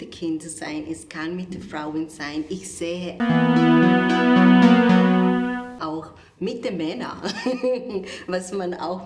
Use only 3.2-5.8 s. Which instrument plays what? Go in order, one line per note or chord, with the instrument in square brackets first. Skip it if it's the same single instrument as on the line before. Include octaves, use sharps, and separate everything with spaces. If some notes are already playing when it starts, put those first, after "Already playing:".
Already playing: [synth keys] A#3 [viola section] B3
[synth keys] E3
E4
F#3
E4
F#3
A#3
F#3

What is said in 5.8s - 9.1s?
auch mit den Männern, was man auch